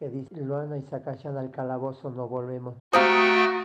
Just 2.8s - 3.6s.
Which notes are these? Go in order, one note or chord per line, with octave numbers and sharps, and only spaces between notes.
A3 C4 F#4 G4 F5 G5 A#5 D#6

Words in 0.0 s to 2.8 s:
que dice, Luana y Zacayán al calabozo no volvemos